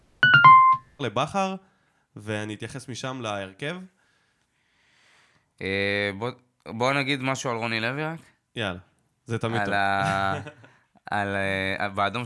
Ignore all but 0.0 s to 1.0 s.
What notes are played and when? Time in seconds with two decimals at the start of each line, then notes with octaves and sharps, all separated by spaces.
0.23 F#6
0.34 F6
0.44 C6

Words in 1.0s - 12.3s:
לבכר, ואני אתייחס משם להרכב? בוא- בוא נגיד משהו על רוני לוי רק. יאללה, זה תמיד על טוב. ה... על... אה, באדום